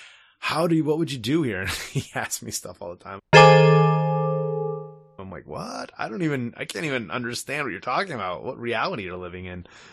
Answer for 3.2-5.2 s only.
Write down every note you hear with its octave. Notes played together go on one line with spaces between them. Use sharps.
D#3 G#4 A4 C5 G#5 D6